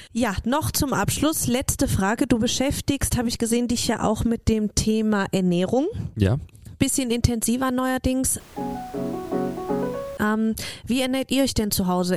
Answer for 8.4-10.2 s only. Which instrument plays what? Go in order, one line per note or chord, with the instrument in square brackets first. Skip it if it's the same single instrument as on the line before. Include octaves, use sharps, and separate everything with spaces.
[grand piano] C#3 F#3 B3 G#5
F#5
C#3 F#3 B3 E5
E4
F#4
E4
C#3 F#3 B3 F#4
E4
F#4
C#3 F#3 B3 G#4
B4
C#5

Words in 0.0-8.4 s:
Ja, noch zum Abschluss. Letzte Frage. Du beschäftigst, habe ich gesehen, dich ja auch mit dem Thema Ernährung. Ja, Bisschen intensiver neuerdings.